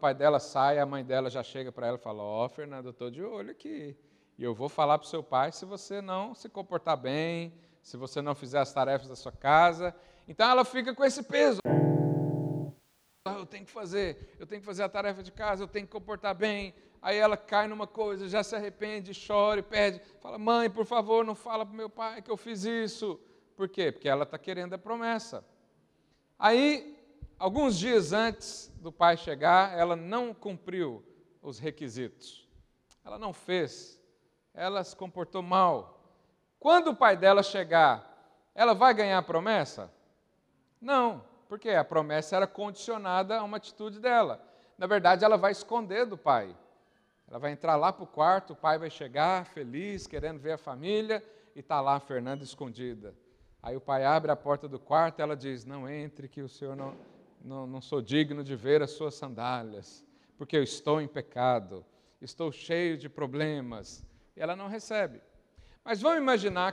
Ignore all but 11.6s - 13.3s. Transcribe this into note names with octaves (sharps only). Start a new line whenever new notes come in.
B2 D3 E3